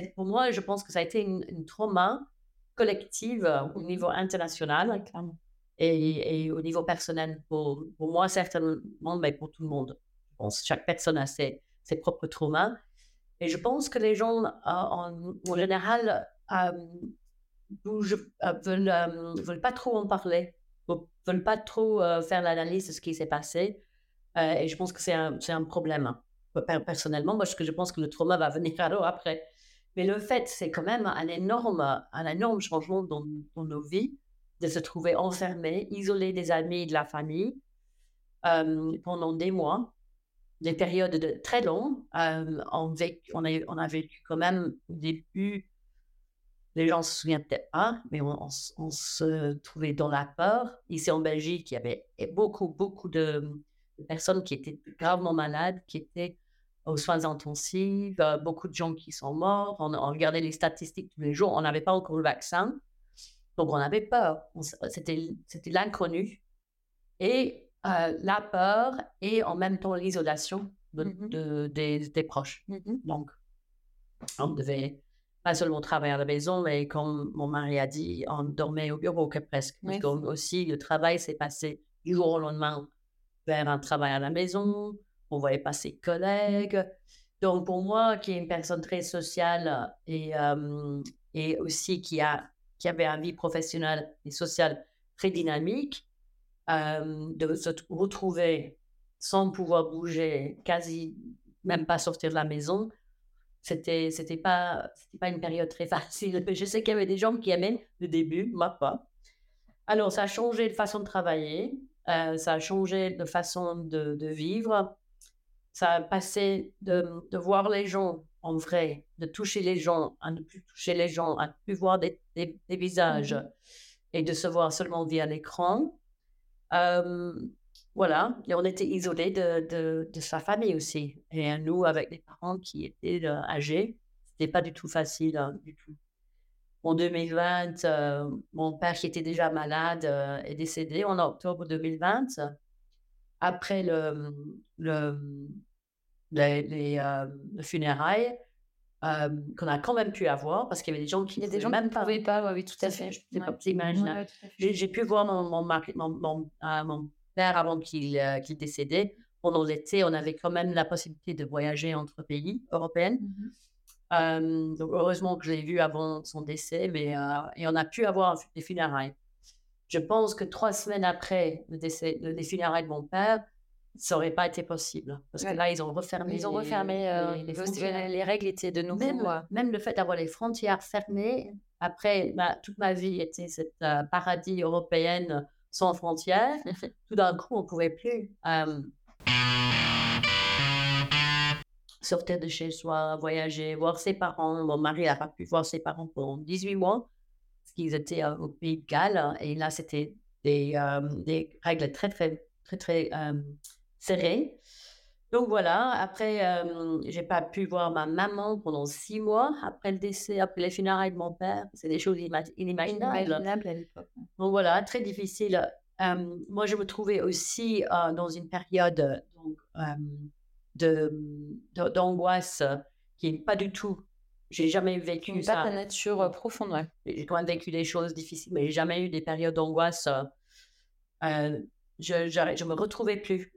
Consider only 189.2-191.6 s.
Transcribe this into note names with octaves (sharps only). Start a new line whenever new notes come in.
B2
D#2 A#2
B4 D5
C#3
D3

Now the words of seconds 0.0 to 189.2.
pour moi, je pense que ça a été une, une trauma collective euh, au niveau international et, et au niveau personnel. Pour, pour moi, certainement, mais pour tout le monde. Je pense que chaque personne a ses, ses propres traumas. Et je pense que les gens, euh, en, en général, euh, bougent- euh, veulent, veulent pas trop en parler, ou veulent pas trop faire l'analyse de ce qui s'est passé. Et je pense que c'est un, un problème. Per- Personnellement, parce que je pense que le trauma va venir alors après. Mais le fait, c'est quand même un énorme, un énorme changement dans, nos vies de se trouver enfermé, isolé des amis et de la famille euh, pendant des mois, des périodes de, très longues. Euh, on, a, vécu quand même au début, les gens se souviennent peut-être pas, mais on, se trouvait dans la peur. Ici en Belgique, il y avait beaucoup, beaucoup de personnes qui étaient gravement malades, qui étaient aux soins intensifs, euh, beaucoup de gens qui sont morts. On, on regardait les statistiques tous les jours. On n'avait pas encore le vaccin. Donc, on avait peur. C'était l'inconnu. Et euh, la peur et en même temps l'isolation de, Mhm. de- des, des proches. Mhm. Donc, on devait pas seulement travailler à la maison, mais comme mon mari a dit, on dormait au bureau que presque. Oui. que aussi, le travail s'est passé du jour au lendemain vers un travail à la maison. On voyait pas ses collègues. Donc, pour moi, qui est une personne très sociale et, euh, et aussi qui, a, qui avait une vie professionnelle et sociale très dynamique, euh, de se retrouver sans pouvoir bouger, quasi même pas sortir de la maison, c'était c'était pas c'était pas une période très facile. Je sais qu'il y avait des gens qui aimaient le début, moi pas. Alors ça a changé de façon de travailler, euh, ça a changé de façon de vivre, ça a passé de, de voir les gens en vrai, de toucher les gens, à ne plus toucher les gens, à ne plus voir des, des, des visages Mhm. et de se voir seulement via l'écran. Euh, voilà, et on était isolés de, de, de sa famille aussi. Et nous, avec des parents qui étaient euh, âgés, c'était pas du tout facile, hein, du tout. En 2020, euh, mon père qui était déjà malade euh, est décédé en octobre 2020. Après le, le, les, les, euh, le funérailles, euh, qu'on a quand même pu avoir, parce qu'il y avait des gens qui des pouvaient même ne pouvaient pas, oui, oui, tout à fait. pas imaginable. Ouais. J'ai pu voir mon, mon, mari- mon, mon, euh, mon père avant qu'il qu'il décédait. Pendant l'été, on avait quand même la possibilité de voyager entre pays européens. Donc, heureusement que je l'ai vu avant son décès, mais et on a pu avoir des funérailles. Je pense que trois semaines après le décès, le- les funérailles de mon père, ça n'aurait pas été possible. Parce Ouais. que là, ils ont refermé. Ils ont les- refermé euh, les- les les, frontières. les règles étaient de nouveau. Même, euh, même le fait d'avoir les frontières fermées, après, ma- toute ma vie était cette euh, paradis européenne sans frontières. Tout d'un coup, on ne pouvait plus euh,